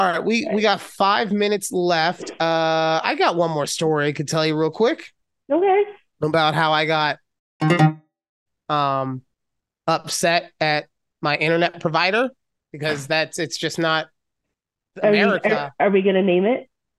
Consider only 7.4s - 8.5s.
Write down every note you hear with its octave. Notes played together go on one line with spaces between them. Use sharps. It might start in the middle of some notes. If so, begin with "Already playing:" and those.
D#3
F3
D#3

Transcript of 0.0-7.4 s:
right we we got five minutes left uh i got one more story i could tell you real quick Okay. about how i got